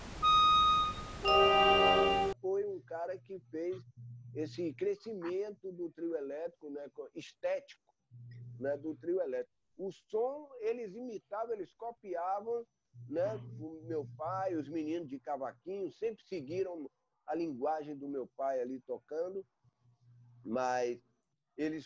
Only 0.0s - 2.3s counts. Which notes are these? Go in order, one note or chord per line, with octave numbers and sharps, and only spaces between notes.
D#6
F#2 G4 D#5 D#6 F7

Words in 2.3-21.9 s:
foi um cara que fez esse crescimento do trio elétrico, né, estético né, do trio elétrico. O som, eles imitavam, eles copiavam, né, o meu pai, os meninos de cavaquinho, sempre seguiram a linguagem do meu pai ali tocando, mas eles